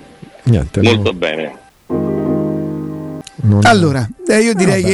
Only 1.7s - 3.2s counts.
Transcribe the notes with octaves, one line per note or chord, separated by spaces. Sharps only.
F2 D#3 G#3 F4
G4
D#4
F2 D#3 G#3 F4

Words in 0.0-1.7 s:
Niente. Molto no. bene.